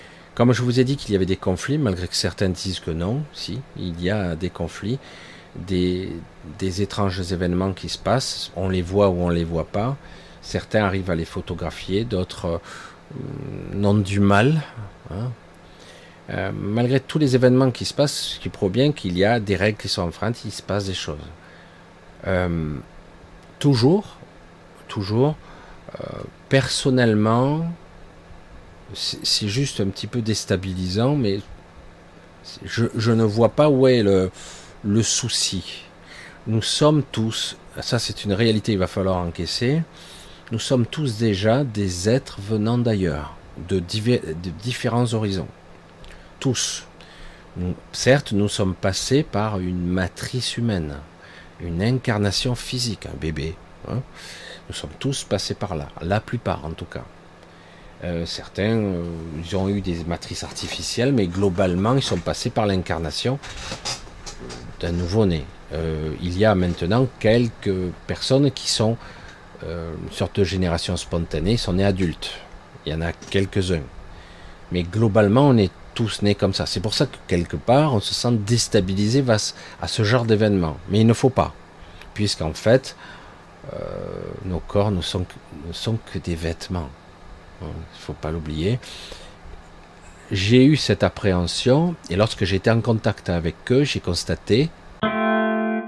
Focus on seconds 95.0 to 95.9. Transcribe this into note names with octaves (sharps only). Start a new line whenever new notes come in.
A3 F4 G4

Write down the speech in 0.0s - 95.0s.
Comme je vous ai dit qu'il y avait des conflits, malgré que certains disent que non, si, il y a des conflits, des, étranges événements qui se passent, on les voit ou on les voit pas. Certains arrivent à les photographier, d'autres euh, n'ont du mal. Hein. Euh, malgré tous les événements qui se passent, ce qui prouve bien qu'il y a des règles qui sont enfreintes, il se passe des choses. Euh, toujours, toujours, personnellement, c'est juste un petit peu déstabilisant, mais je, ne vois pas où est le, souci. Nous sommes tous, ça c'est une réalité, il va falloir encaisser, nous sommes tous déjà des êtres venant d'ailleurs, de, différents horizons. Tous. certes, nous sommes passés par une matrice humaine, une incarnation physique, un bébé. Hein. Nous sommes tous passés par là, la plupart en tout cas. Euh, certains, euh, ils ont eu des matrices artificielles, mais globalement, ils sont passés par l'incarnation d'un nouveau-né. Euh, il y a maintenant quelques personnes qui sont une sorte de génération spontanée, ils sont nés adultes. Il y en a quelques-uns. Mais globalement, on est tous nés comme ça. C'est pour ça que quelque part, on se sent déstabilisé face à ce genre d'événement. Mais il ne faut pas, puisqu'en fait, euh, nos corps ne sont, que des vêtements. Il ne faut pas l'oublier. J'ai eu cette appréhension, et lorsque j'étais en contact avec eux, j'ai constaté